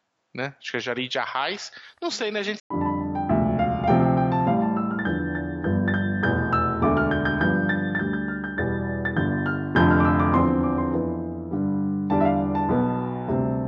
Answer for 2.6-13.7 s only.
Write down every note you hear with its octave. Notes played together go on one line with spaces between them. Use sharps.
F2 D3 G3 D4 B5
A5
B5
A5
G5
E1 D2 C3 F3 E5
F5
F5
D2 C3 F3 C4 G5
G5
G5
A5
A1 A2 G3 F5
A5
E6
F6
A6
E2 D3 F3 B3 G6
A6
G1 G2 F3 B3 D4 G6
A6
G6
F1 E2 B2 G6
E6
E1 D2 D3 A3 D6
F6
G6
G6
G2 D3 F3 B3 D4 G6
A6
A6
D2 D3 G3 G6
G6
F6
G6
E2 B2 G3 A6
A6
G1 G2 D3 G6
F6
F1 F2 D3 F3 G6
F6
D6
E6
D6
E2 D3 F3 C4 C6
D6
C6
F2 E3 B3 D4
G2 D3 G3
E2 D3 G3 D4 A5
E5
F5
A5
B1 B2 B3
D2 C3 G3 C4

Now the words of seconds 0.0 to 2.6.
né? Acho que é Jarid Arraiz. Não sei, né, gente?